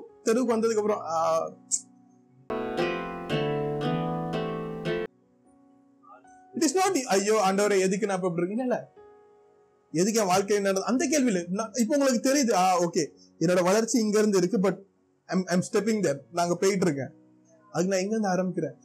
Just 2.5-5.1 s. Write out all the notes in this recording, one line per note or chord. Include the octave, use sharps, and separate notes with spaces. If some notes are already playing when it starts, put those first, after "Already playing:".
Already playing: B2 A3 E4
F3 C4 G4 B4
D3 A3 C4 E4
E3 B3 D4
A3 C4 G4
F3 A3 E4 A4